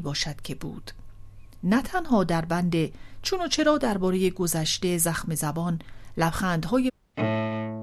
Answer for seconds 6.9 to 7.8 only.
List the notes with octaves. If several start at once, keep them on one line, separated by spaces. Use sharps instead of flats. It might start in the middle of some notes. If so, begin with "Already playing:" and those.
A2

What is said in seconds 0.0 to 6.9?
باشد که بود. نه تنها در بند چون و چرا درباره گذشته زخم زبان لبخندهای